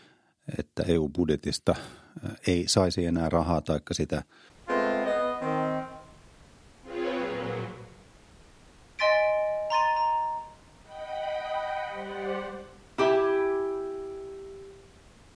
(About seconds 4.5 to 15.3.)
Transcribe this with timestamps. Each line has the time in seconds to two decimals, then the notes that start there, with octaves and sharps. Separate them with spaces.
4.68 G#3 A3 B3 C4 F4
5.05 B3 D#5
5.40 D#3 C4
6.82 C4 F4 G#4 B4 C#5
7.15 A#2 F#3
8.99 D#5 G#5 C6 A6 B6 D7
9.70 A#5 C6 A6 D#7
9.97 A#5
10.82 D#5 F#5 G5 B5
11.87 G3 G4 C5 D5 F#5
12.98 E4 G4 G#5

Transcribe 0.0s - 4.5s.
että EU-budjetista ei saisi enää rahaa tai sitä